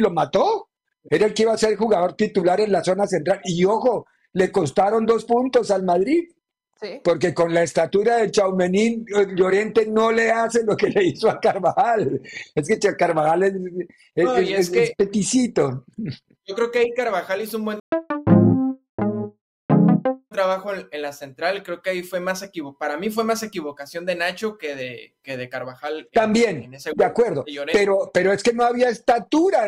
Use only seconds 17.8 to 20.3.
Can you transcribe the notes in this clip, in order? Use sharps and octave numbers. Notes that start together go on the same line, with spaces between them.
E4
D4
A2 F3 G#3 C4
A2 G#3
D3 F3 G#3 C4
B3
C4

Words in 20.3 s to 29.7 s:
trabajo en, en la central. Creo que ahí fue más equivo para mí fue más equivocación de Nacho que de, que de Carvajal. en- También, en ese de acuerdo. de. Pero, pero es que no había estatura,